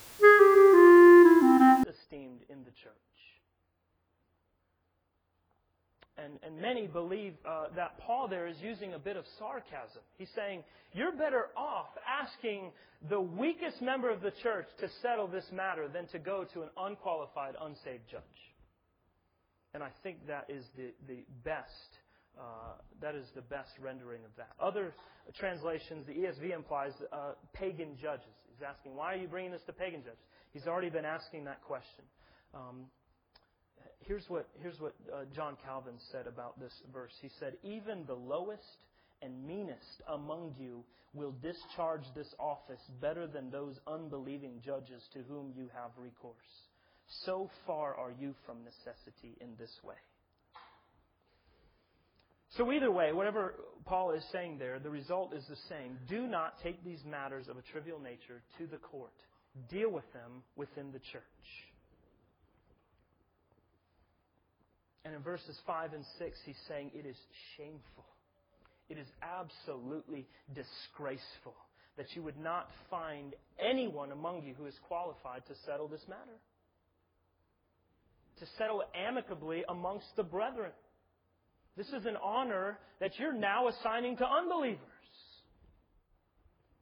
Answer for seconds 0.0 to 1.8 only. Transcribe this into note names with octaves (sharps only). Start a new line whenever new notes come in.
G#4
G4
G4
F4
E4
C4
C4